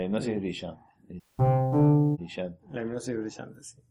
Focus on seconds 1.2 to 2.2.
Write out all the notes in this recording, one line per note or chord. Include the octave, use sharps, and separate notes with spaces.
C3
D3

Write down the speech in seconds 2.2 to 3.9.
brillante. La hipnosis es brillante, sí.